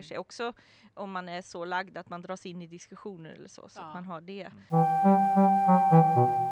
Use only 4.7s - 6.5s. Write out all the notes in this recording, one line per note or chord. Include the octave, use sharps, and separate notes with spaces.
E3 G5
G3
G3
F#3
E3
B2